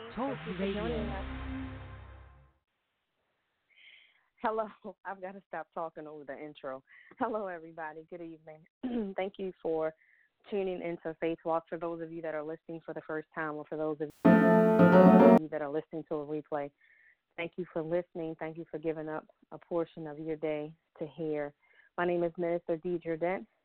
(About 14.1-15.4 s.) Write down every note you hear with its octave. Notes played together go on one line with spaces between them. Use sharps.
F3 A3
F3
F#3
A3
F#3 A#3